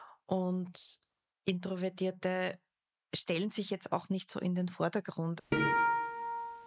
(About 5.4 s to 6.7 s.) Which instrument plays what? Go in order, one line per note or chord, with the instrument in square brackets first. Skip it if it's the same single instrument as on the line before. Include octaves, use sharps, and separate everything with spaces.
[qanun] A#4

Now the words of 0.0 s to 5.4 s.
und Introvertierte stellen sich jetzt auch nicht so in den Vordergrund.